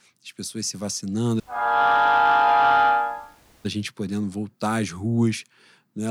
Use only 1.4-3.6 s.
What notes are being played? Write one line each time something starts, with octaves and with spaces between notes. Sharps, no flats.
G3 A#3 D4 F5 G#5 D#6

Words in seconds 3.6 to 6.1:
a gente podendo voltar às ruas, né?